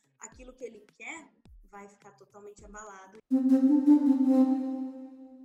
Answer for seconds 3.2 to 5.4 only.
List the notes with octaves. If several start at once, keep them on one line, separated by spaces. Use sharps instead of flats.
C4
C4
D4
D4
C4
C4